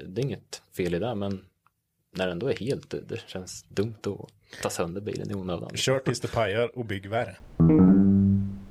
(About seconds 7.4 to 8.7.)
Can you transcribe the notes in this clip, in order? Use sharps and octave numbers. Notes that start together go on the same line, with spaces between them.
E2
D#3
F#2
G2